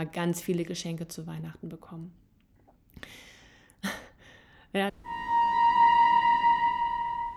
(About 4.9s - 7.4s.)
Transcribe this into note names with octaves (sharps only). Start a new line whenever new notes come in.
A#5 B5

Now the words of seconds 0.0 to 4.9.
ganz viele Geschenke zu Weihnachten bekommen. Ja,